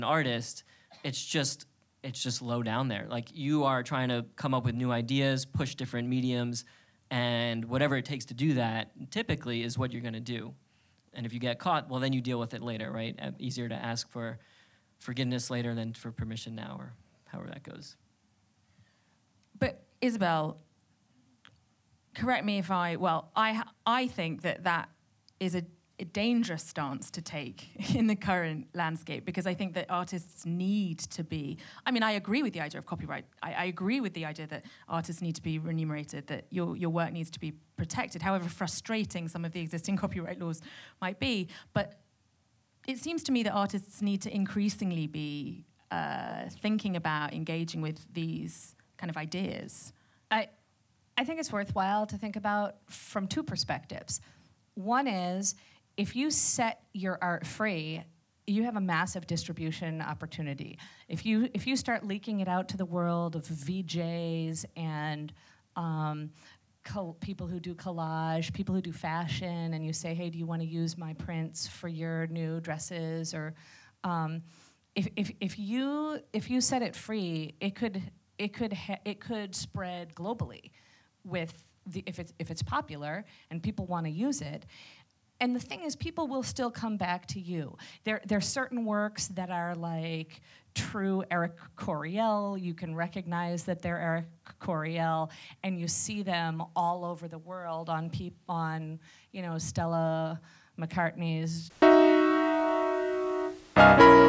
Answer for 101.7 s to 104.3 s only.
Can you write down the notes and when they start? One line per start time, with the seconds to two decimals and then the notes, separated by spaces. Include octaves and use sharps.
101.82 D#4 F#4 E5
103.76 C2 G2 D#5 F5 G#5 F6
103.97 B1 C#4 E4 A#4 B5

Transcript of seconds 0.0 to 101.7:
artist, it's just it's just low down there. Like you are trying to come up with new ideas, push different mediums, and whatever it takes to do that, typically is what you're going to do. And if you get caught, well, then you deal with it later, right? Uh, easier to ask for forgiveness later than for permission now, or however that goes. But Isabel, correct me if I well I I think that that is a a dangerous stance to take in the current landscape because I think that artists need to be. I mean, I agree with the idea of copyright. I, I, agree with the idea that artists need to be remunerated, that your, your work needs to be protected, however frustrating some of the existing copyright laws might be. But it seems to me that artists need to increasingly be uh, thinking about engaging with these kind of ideas. I, I think it's worthwhile to think about from two perspectives. One is if you set your art free, you have a massive distribution opportunity. If you if you start leaking it out to the world of VJs and um, people who do collage, people who do fashion, and you say, "Hey, do you want to use my prints for your new dresses?" Or um, if, if, if you if you set it free, it could it could ha- it could spread globally with the, if it's if it's popular and people want to use it and the thing is, people will still come back to you. There, there are certain works that are like true Eric Corriel. You can recognize that they're Eric Corriel, and you see them all over the world on peop- on you know Stella McCartney's